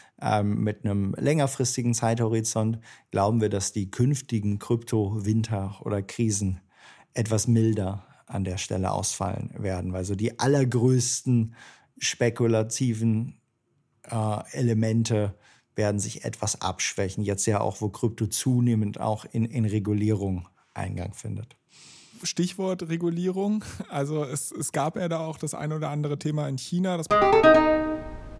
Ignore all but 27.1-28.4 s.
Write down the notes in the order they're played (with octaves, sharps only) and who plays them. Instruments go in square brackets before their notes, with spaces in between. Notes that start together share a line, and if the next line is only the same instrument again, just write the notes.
[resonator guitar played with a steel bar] G#3
G4
A4
D#4
D#4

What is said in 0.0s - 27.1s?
ähm, mit einem längerfristigen Zeithorizont, glauben wir, dass die künftigen Krypto-Winter oder Krisen etwas milder an der Stelle ausfallen werden, weil so die allergrößten spekulativen äh, Elemente werden sich etwas abschwächen. Jetzt ja auch, wo Krypto zunehmend auch in, in Regulierung Eingang findet. Stichwort Regulierung. Also es, es gab ja da auch das ein oder andere Thema in China, dass